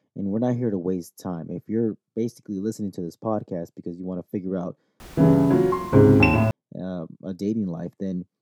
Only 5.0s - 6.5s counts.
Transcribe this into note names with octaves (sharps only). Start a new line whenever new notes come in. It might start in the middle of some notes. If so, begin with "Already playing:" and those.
G2 C#3 E3
F#3 F4
C6
C#2 G#2 C3
D#2 E7
A2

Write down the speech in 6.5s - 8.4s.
uh, a dating life, then